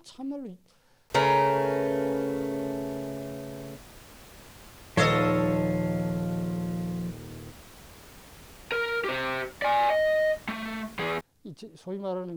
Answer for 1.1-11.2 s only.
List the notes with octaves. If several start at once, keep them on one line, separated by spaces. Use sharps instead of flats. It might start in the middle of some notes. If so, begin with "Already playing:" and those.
C#3 A3 A#4 B4
D#1 F3 A4 C#5 D#5 F5 E6 A#6
A#4
G4 C5
D5 G#5
D#5
A3
E2 G#4